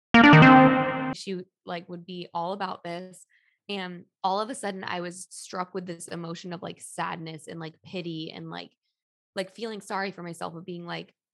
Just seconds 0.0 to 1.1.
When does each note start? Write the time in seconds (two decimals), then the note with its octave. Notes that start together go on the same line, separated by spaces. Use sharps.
0.14 A#3
0.24 D4
0.33 D#3
0.42 C4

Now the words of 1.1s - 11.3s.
She like would be all about this. And all of a sudden I was struck with this emotion of like sadness and like pity and like like feeling sorry for myself of being like,